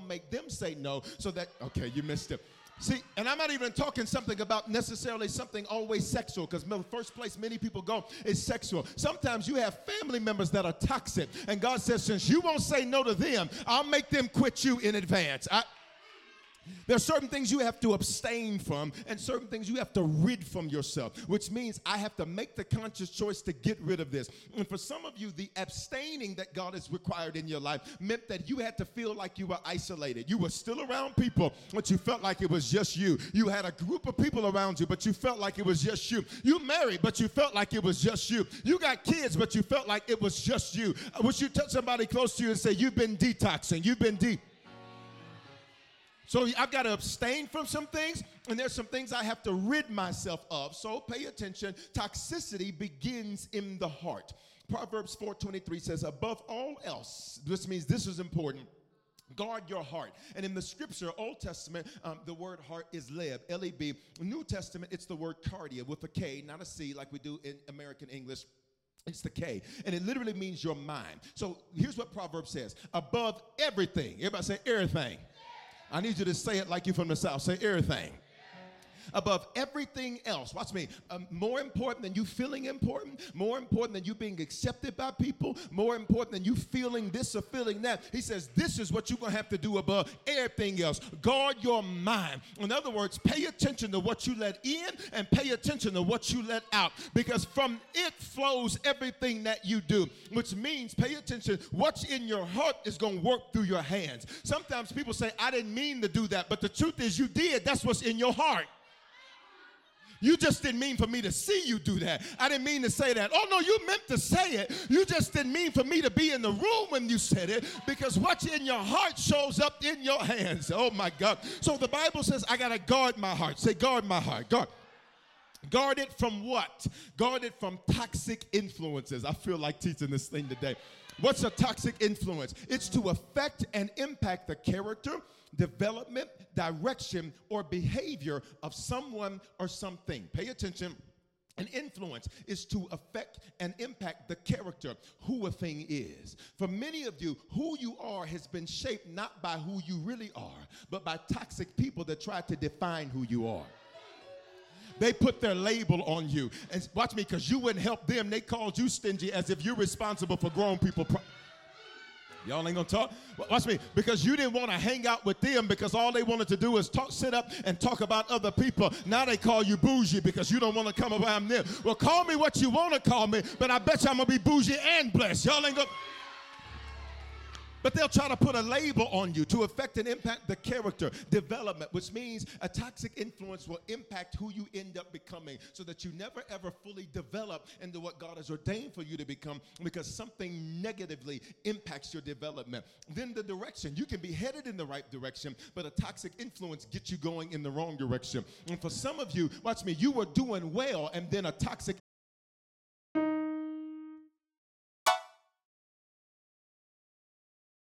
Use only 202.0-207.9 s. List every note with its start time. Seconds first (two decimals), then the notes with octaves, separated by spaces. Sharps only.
203.15 D#4
205.06 E5 F#5 A5 B5 C#6 D6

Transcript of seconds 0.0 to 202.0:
make them say no so that, okay, you missed it. See, and I'm not even talking something about necessarily something always sexual, because the first place many people go is sexual. Sometimes you have family members that are toxic, and God says, since you won't say no to them, I'll make them quit you in advance. I, there are certain things you have to abstain from, and certain things you have to rid from yourself, which means I have to make the conscious choice to get rid of this. And for some of you, the abstaining that God has required in your life meant that you had to feel like you were isolated. You were still around people, but you felt like it was just you. You had a group of people around you, but you felt like it was just you. You married, but you felt like it was just you. You got kids, but you felt like it was just you. I wish you touch somebody close to you and say, You've been detoxing, you've been deep. So I've got to abstain from some things, and there's some things I have to rid myself of. So pay attention. Toxicity begins in the heart. Proverbs 4:23 says, "Above all else," this means this is important. Guard your heart. And in the scripture, Old Testament, um, the word heart is leb, L E B. New Testament, it's the word kardia with a K, not a C, like we do in American English. It's the K, and it literally means your mind. So here's what Proverbs says above everything. Everybody say everything. I need you to say it like you're from the South. Say everything above everything else. Watch me. Um, more important than you feeling important, more important than you being accepted by people, more important than you feeling this or feeling that. He says, This is what you're going to have to do above everything else. Guard your mind. In other words, pay attention to what you let in and pay attention to what you let out because from it flows everything that you do, which means pay attention. What's in your heart is going to work through your hands. Sometimes people say, I didn't mean to do that, but the truth is you did. That's what's in your heart. You just didn't mean for me to see you do that. I didn't mean to say that. Oh, no, you meant to say it. You just didn't mean for me to be in the room when you said it because what's in your heart shows up in your hands. Oh, my God. So the Bible says, I got to guard my heart. Say, guard my heart. Guard. Guard it from what? Guard it from toxic influences. I feel like teaching this thing today. What's a toxic influence? It's to affect and impact the character, development, direction, or behavior of someone or something. Pay attention. An influence is to affect and impact the character, who a thing is. For many of you, who you are has been shaped not by who you really are, but by toxic people that try to define who you are. They put their label on you. And watch me, because you wouldn't help them. They called you stingy as if you're responsible for grown people. Pro- Y'all ain't gonna talk. Watch me, because you didn't want to hang out with them because all they wanted to do is talk, sit up and talk about other people. Now they call you bougie because you don't want to come around them. Well, call me what you want to call me, but I bet you I'm gonna be bougie and blessed. Y'all ain't gonna. But they'll try to put a label on you to affect and impact the character development, which means a toxic influence will impact who you end up becoming so that you never ever fully develop into what God has ordained for you to become because something negatively impacts your development. Then the direction. You can be headed in the right direction, but a toxic influence gets you going in the wrong direction. And for some of you, watch me, you were doing well and then a toxic